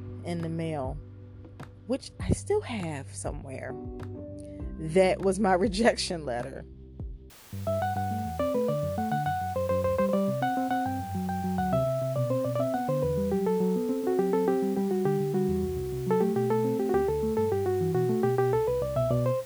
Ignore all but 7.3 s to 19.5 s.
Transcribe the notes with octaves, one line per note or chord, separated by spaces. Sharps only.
G2
G2 E5
G2 F#5
G2 F#5
A3
E2
C4 D5
A3 B4
D3 D5
F#2
A3 F#5
D3 F#5
F#2 F#5
F#2
F#2 C5
F#2 C5
D2 C5
G3 C5
C5
G3 D5
C3
C4 F#5
C4
C4 F#5
G2 G5
F#2
F#3
F#2 G5
F#3
D2 F#5
C3 E5
C3
C3
B2 D5
C4 C5
B2 D5
D5
C4 E5
B3 F#5
D3 C5
E2 B4
G3
F#3 G4
F#3 A4
F#3
B3
C4
C4 F#4
F#3 G4
C4 A4
C4 G4
G3
G3 G4
G3 F#4
D3 G4
D3
G3 F#4
E2
C2
C2
C3
F#3 A4
A3 G4
B2 G4
A3 A4
C4
A3 G4
F#4
D2 G4
D2 A4
A3
G2 A4
G2 G4
G2 F#4
E3
B2 F#4
A3
B2 G4
B2 G4
C2 A4
C2 B4
C2 D5
B2 E5
B2 D5
C5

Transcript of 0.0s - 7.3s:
in the mail, which I still have somewhere. That was my rejection letter.